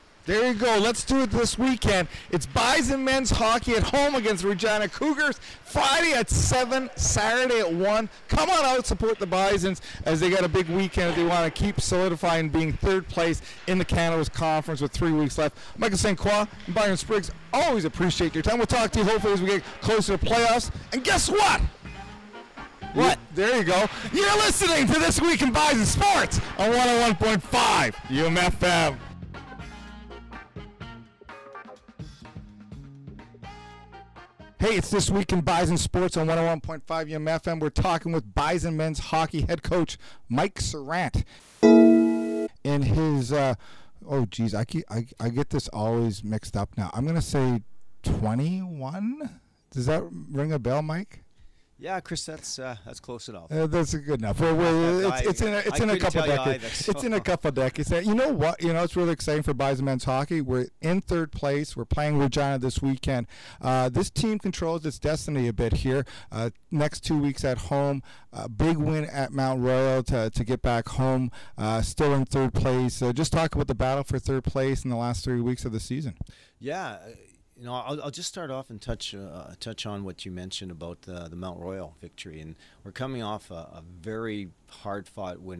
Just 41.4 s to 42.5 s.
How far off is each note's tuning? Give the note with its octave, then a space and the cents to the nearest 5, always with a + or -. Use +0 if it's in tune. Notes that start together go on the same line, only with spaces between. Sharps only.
A#3 +0 E4 +0 G#4 +40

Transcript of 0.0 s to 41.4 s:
There you go. Let's do it this weekend. It's Bison men's hockey at home against Regina Cougars. Friday at 7, Saturday at 1. Come on out, support the Bisons as they got a big weekend. They want to keep solidifying being third place in the Canada's Conference with three weeks left. Michael St. Croix and Byron Spriggs, always appreciate your time. We'll talk to you hopefully as we get closer to playoffs. And guess what? What? There you go. You're listening to This Week in Bison Sports on 101.5 UMFM. Hey, it's this week in Bison Sports on 101.5 UMFM. We're talking with Bison men's hockey head coach Mike Sirant